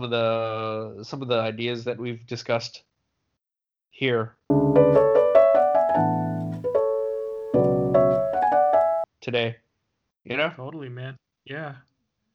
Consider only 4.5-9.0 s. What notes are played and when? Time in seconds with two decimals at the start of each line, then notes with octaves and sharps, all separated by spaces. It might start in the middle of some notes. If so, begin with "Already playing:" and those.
Already playing: D2 C#3 G#3 D4
4.75 B4 D5
4.95 A4 C#5
5.15 B4 D5
5.35 C#5 E5
5.54 D5 F#5
5.75 E5 G#5
5.89 G#5
5.94 A2 E3 B3 D4 F#5 A5
6.64 B4
6.75 A4 C#5
7.54 C#2 B2 F#3 B3 B4 D5
7.94 C#5 E5
8.33 F#5
8.42 G#5
8.52 D5 F#5
8.73 E5 G#5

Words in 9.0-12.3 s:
today. You know? Totally, man. Yeah.